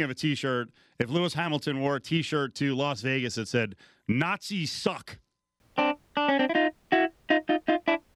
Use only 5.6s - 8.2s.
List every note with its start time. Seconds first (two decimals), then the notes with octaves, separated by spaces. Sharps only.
5.78 C4 D4
6.17 D4
6.28 C#4
6.39 C4 D4
6.49 E4
6.55 D#4 F4
6.92 E4 F#4
7.30 D#4 F4
7.49 D#4 F4
7.68 D#4 F4
7.88 D4 E4